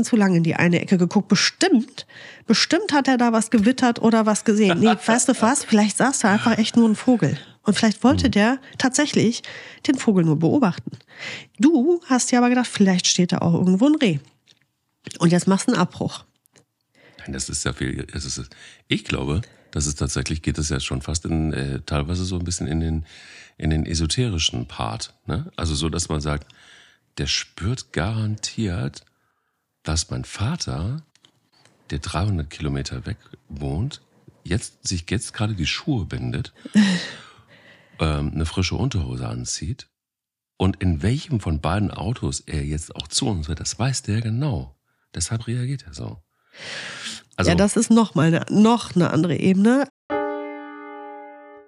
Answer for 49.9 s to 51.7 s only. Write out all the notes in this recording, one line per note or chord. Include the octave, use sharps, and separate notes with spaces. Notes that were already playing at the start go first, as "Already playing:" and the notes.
D4 G#4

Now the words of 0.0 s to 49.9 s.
zu lange in die eine Ecke geguckt. Bestimmt, bestimmt hat er da was gewittert oder was gesehen. Nee, weißt du was? Vielleicht saß da einfach echt nur ein Vogel. Und vielleicht wollte der tatsächlich den Vogel nur beobachten. Du hast ja aber gedacht, vielleicht steht da auch irgendwo ein Reh. Und jetzt machst du einen Abbruch. Nein, das ist ja viel. Das ist, ich glaube, dass es tatsächlich geht es ja schon fast in, äh, teilweise so ein bisschen in den, in den esoterischen Part. Ne? Also so, dass man sagt, der spürt garantiert, dass mein Vater, der 300 Kilometer weg wohnt, jetzt sich jetzt gerade die Schuhe bindet ähm, eine frische Unterhose anzieht und in welchem von beiden Autos er jetzt auch zu uns wird, das weiß der genau. Deshalb reagiert er so. Also, ja, das ist noch mal eine, noch eine andere Ebene.